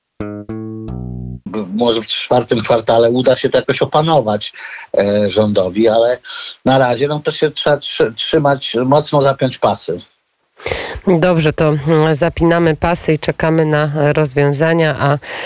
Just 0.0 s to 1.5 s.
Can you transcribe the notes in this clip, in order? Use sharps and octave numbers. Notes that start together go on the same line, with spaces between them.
G#2
A2
B1